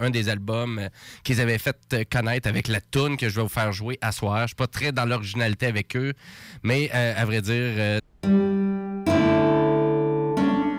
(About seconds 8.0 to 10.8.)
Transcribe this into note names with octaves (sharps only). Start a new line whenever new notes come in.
G3
D3 A3 C#4 E4
C#4 D4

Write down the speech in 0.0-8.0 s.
un des albums qu'ils avaient fait connaître avec la tune que je vais vous faire jouer à soir. Je suis pas très dans l'originalité avec eux, mais euh, à vrai dire, euh,